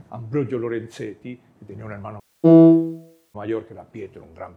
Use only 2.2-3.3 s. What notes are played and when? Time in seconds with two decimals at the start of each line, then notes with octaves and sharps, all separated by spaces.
2.43 E3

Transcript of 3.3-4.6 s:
mayor que era Pietro, un gran